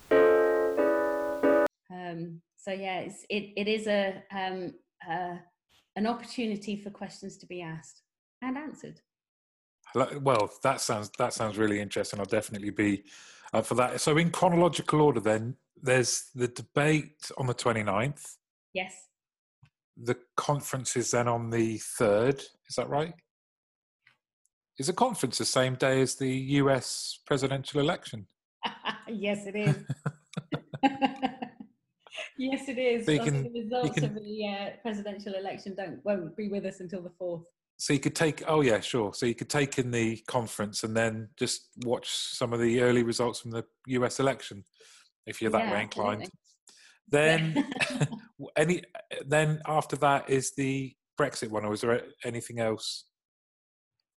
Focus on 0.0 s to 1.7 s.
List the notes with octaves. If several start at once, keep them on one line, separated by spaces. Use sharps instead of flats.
C#4 F4 A4 C5 D#5
C#4 E4 G#4 B4 D5
C#4 E4 G#4 B4 D5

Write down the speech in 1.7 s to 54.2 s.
Um, so yeah, it's, it, it is a, um, uh, an opportunity for questions to be asked and answered. Well, that sounds that sounds really interesting. I'll definitely be up for that. So, in chronological order, then there's the debate on the 29th. Yes. The conference is then on the third. Is that right? Is the conference the same day as the US presidential election? yes, it is. yes, it is. So can, the results can, of the uh, presidential election don't won't be with us until the fourth. So you could take. Oh yeah, sure. So you could take in the conference and then just watch some of the early results from the US election, if you're that yeah, way inclined. Absolutely. Then, any. Then after that is the Brexit one, or is there anything else